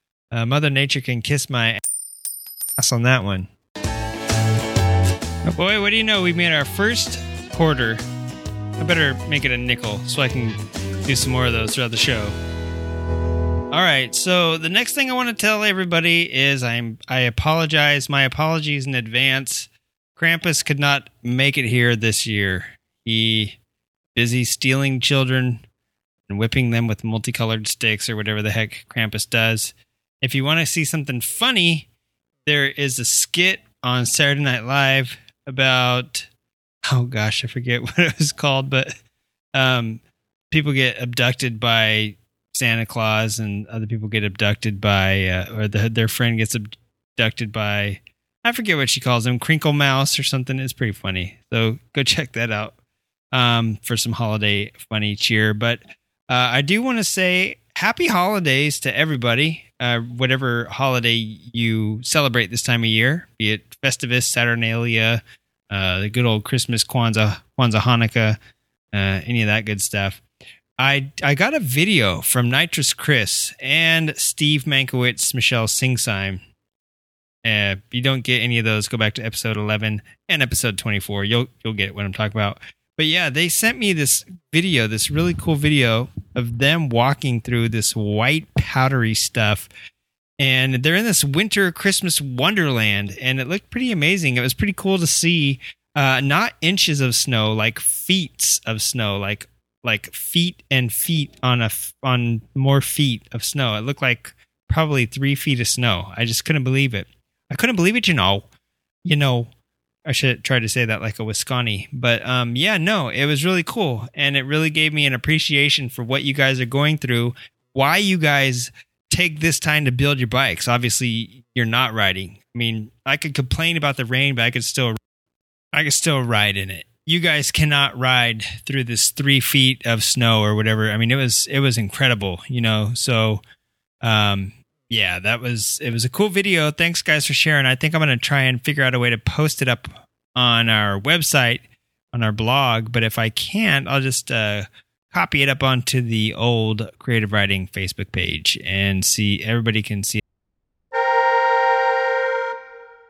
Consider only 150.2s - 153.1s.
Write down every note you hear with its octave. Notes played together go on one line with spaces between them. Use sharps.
A#4 C5 G5 A#5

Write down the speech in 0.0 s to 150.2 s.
uh, Mother Nature can kiss my ass on that one. Oh boy, what do you know? We made our first quarter I better make it a nickel so I can do some more of those throughout the show. All right. So the next thing I want to tell everybody is I'm I apologize. My apologies in advance. Krampus could not make it here this year. He busy stealing children and whipping them with multicolored sticks or whatever the heck Krampus does. If you want to see something funny, there is a skit on Saturday Night Live about oh gosh, I forget what it was called, but um, people get abducted by Santa Claus, and other people get abducted by, uh, or the, their friend gets abducted by, I forget what she calls him, Crinkle Mouse or something. It's pretty funny. So go check that out um, for some holiday funny cheer. But uh, I do want to say happy holidays to everybody, uh, whatever holiday you celebrate this time of year, be it Festivus, Saturnalia, uh, the good old Christmas, Kwanzaa, Kwanzaa, Hanukkah, uh, any of that good stuff. I I got a video from Nitrous Chris and Steve Mankiewicz, Michelle Singsheim. Uh, you don't get any of those, go back to episode eleven and episode twenty four. You'll you'll get what I'm talking about. But yeah, they sent me this video, this really cool video of them walking through this white powdery stuff. And they're in this winter Christmas wonderland, and it looked pretty amazing. It was pretty cool to see uh, not inches of snow, like feet of snow, like like feet and feet on a on more feet of snow. It looked like probably three feet of snow. I just couldn't believe it. I couldn't believe it. You know, you know. I should try to say that like a Wisconsin, but um, yeah, no, it was really cool, and it really gave me an appreciation for what you guys are going through, why you guys take this time to build your bikes. Obviously, you're not riding. I mean, I could complain about the rain, but I could still, I could still ride in it you guys cannot ride through this three feet of snow or whatever. I mean, it was it was incredible, you know. So, um, yeah, that was it was a cool video. Thanks, guys, for sharing. I think I'm gonna try and figure out a way to post it up on our website on our blog. But if I can't, I'll just uh, copy it up onto the old Creative writing Facebook page and see everybody can see